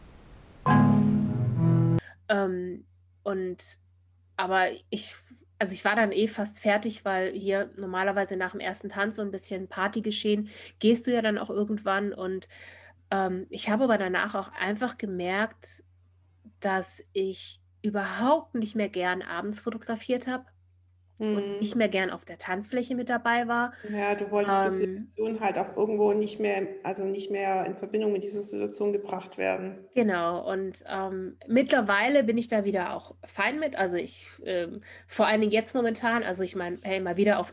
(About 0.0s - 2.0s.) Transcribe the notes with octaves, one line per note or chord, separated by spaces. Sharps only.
A2 D3 G#3 A3 B3
G#2 B2
B2 E3